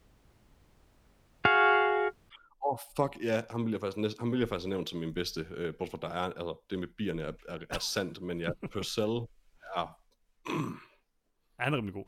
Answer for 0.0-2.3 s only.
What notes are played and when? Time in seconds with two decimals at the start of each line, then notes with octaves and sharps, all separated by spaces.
1.45 F#4 G#4 F5